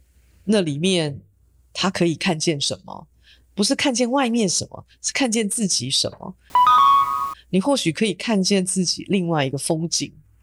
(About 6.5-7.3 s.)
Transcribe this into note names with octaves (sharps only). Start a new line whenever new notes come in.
B5
D#6
C#6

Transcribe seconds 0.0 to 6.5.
那里面他可以看见什么，不是看见外面什么，是看见自己什么。